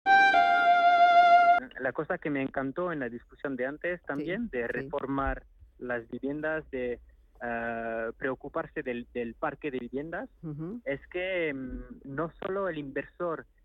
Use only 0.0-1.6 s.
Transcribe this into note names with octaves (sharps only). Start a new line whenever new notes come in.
G5
F5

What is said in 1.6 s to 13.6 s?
la cosa que me encantó en la discusión de antes también, de reformar las viviendas, de ah, preocuparse del, del, parque de viviendas, es que mm, no solo el inversor